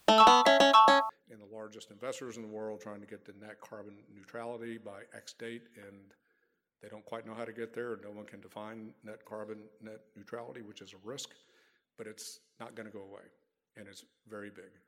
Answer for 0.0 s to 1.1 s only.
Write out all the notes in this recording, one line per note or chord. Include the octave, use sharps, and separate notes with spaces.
A3
A5 C#6 E6
B3
C#4 E5
C#4
A5 C#6 E6
C#4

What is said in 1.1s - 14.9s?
and the largest investors in the world trying to get to net carbon neutrality by X date, and they don't quite know how to get there. No one can define net carbon net neutrality, which is a risk, but it's not going to go away, and it's very big.